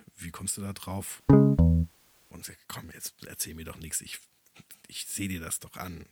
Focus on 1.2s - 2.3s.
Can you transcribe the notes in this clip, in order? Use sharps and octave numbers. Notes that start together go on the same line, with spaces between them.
C#3 G#3
E2